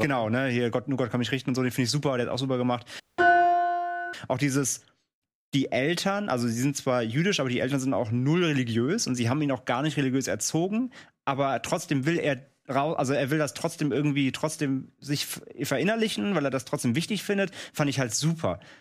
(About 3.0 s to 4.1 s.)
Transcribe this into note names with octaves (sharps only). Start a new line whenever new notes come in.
F4 F#6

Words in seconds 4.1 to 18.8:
Auch dieses, die Eltern, also sie sind zwar jüdisch, aber die Eltern sind auch null religiös und sie haben ihn auch gar nicht religiös erzogen, aber trotzdem will er raus, also er will das trotzdem irgendwie trotzdem sich verinnerlichen, weil er das trotzdem wichtig findet, fand ich halt super.